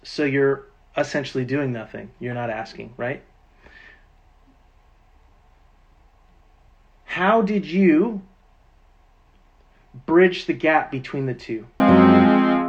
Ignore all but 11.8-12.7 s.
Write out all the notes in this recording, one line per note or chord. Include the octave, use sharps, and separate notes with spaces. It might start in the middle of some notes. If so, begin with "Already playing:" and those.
Already playing: F3 G#3 C4
F#2 F#3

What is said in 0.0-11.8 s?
So you're essentially doing nothing. You're not asking right? How did you bridge the gap between the two?